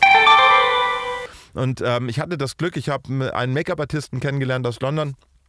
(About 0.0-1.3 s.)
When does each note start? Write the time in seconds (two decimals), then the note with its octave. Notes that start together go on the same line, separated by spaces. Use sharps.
0.03 G5
0.15 A4
0.27 D6
0.39 C5
0.50 B4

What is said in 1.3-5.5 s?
Und ähm, ich hatte das Glück, ich habe einen Make-up-Artisten kennengelernt aus London